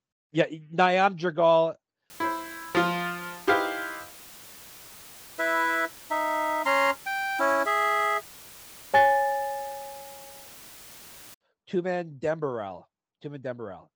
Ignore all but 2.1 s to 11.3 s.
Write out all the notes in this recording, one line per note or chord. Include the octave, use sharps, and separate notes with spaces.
E4 C5
F3 F4
D#4 E4 G4 B4 C5 F5
E4 B4 E5
D#4 E5
C#4 A#5 C6
G5
C#4 E4
G#4 E5
C#5 G#5 A6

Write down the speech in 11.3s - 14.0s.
Tumendemberel. Tumen Demirel.